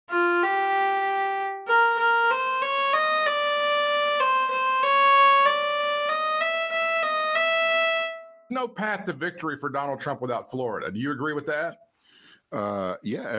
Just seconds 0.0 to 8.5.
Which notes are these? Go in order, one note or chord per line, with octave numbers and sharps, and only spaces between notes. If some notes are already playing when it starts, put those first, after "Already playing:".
F4
G4
A#4
A#4
C5
C#5
D#5
D5
C5
C5
C#5
D5
D#5
E5
E5
D#5
E5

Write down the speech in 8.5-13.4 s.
no path to victory for Donald Trump without Florida. Do you agree with that? uh, yeah,